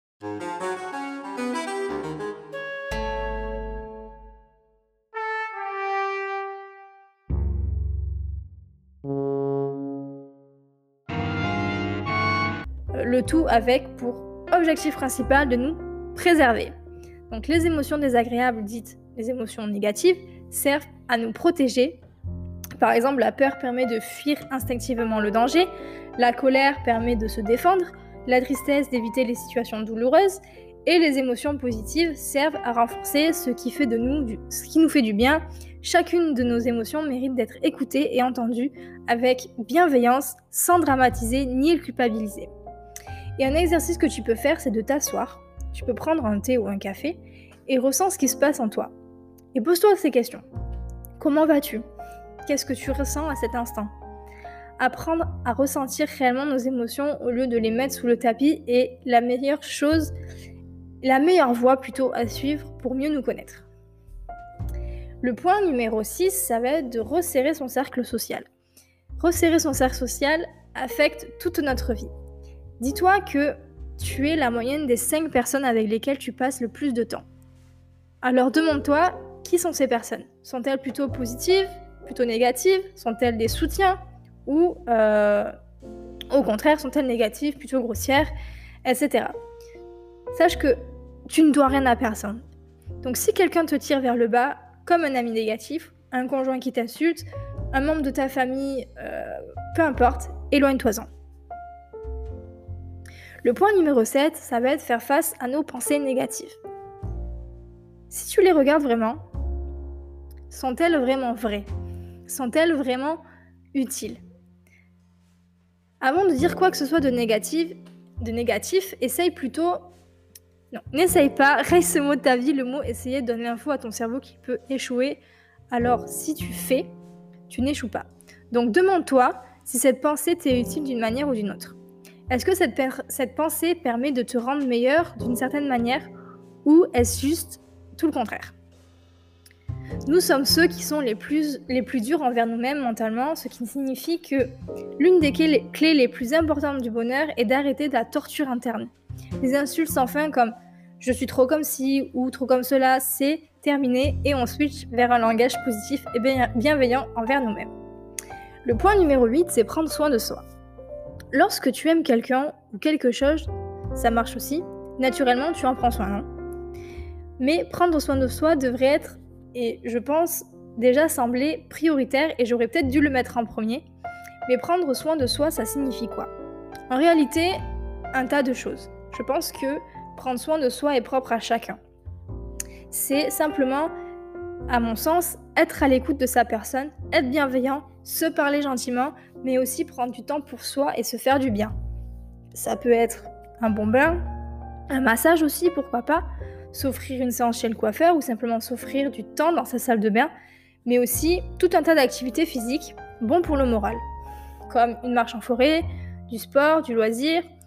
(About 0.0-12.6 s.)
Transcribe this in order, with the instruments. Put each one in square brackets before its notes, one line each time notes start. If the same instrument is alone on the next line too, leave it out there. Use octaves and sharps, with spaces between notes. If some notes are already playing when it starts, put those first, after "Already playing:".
[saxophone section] G#2
F3
F#3
F#4
C#4
G3
B3
E4
G4
D2
D#3
G#3
[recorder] C#5
[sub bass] G1 [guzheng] A3
[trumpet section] A4
G4
[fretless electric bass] C#2 F#2 C#3
[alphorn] C#3
[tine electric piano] E2 G2 A#4 [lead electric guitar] D#3 E3 [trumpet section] F5
[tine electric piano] A1 G2 F4 [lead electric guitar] D#4 G#4
[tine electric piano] G1 A3 [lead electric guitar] D3 E3 [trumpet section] F#5 C#6